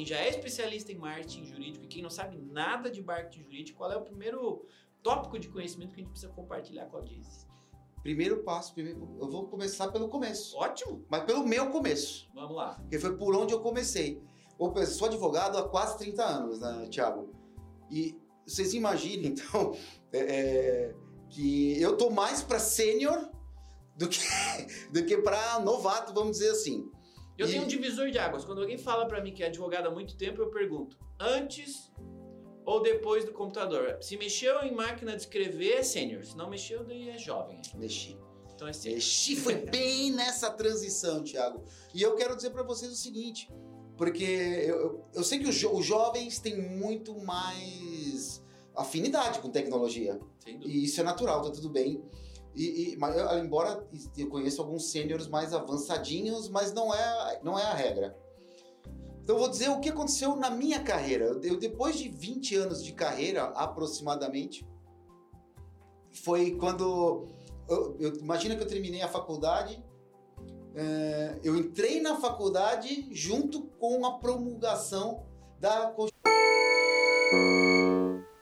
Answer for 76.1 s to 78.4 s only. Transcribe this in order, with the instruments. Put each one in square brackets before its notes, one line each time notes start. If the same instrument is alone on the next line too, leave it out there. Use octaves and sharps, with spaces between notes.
[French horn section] D4 E4 B4 [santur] A4 [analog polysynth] C#7
[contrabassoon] F#2